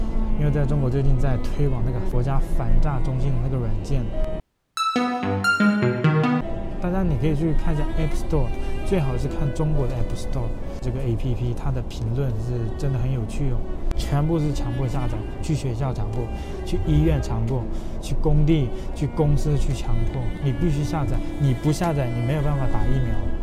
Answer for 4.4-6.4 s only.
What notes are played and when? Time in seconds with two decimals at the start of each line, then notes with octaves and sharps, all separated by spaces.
4.77 E6
4.96 B3
5.23 G2
5.44 F6
5.60 G#3
5.82 B2
6.04 D#3
6.24 B3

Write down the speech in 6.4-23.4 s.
大家你可以去看一下 App Store，最好是看中国的 App Store 这个 APP，它的评论是真的很有趣哦。全部是强迫下载，去学校强迫，去医院强迫，去工地、去公司去强迫，你必须下载，你不下载你没有办法打疫苗。